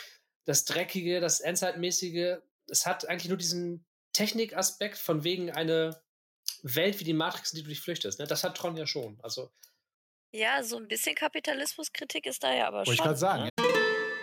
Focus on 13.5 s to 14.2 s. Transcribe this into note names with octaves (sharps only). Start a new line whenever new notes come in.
A#3
B4
C5
A4